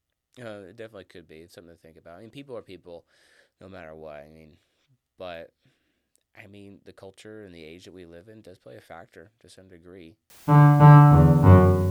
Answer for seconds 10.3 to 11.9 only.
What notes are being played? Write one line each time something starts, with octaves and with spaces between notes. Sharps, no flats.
D3
D3
E2
F#2